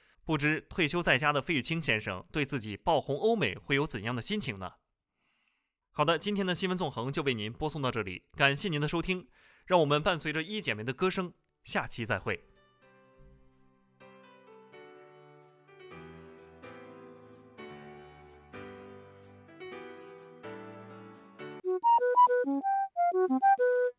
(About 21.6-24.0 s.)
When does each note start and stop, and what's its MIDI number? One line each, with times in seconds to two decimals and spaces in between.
21.65 21.77 66
21.83 21.97 82
22.00 22.14 71
22.16 22.25 83
22.28 22.45 71
22.45 22.62 61
22.63 22.83 79
22.97 23.10 77
23.13 23.25 66
23.29 23.37 60
23.42 23.53 79
23.59 23.87 71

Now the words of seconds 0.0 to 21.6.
不知退休在家的费玉清先生对自己爆红欧美会有怎样的心情呢？好的，今天的新闻纵横就为您播送到这里，感谢您的收听，让我们伴随着一剪梅的歌声，下期再会。